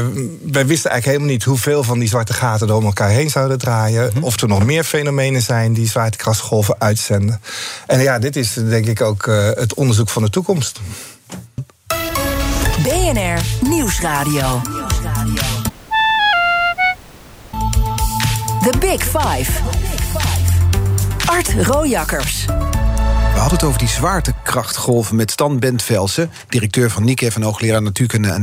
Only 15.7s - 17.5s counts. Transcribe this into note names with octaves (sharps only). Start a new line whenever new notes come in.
A5
G#5
F5
F#5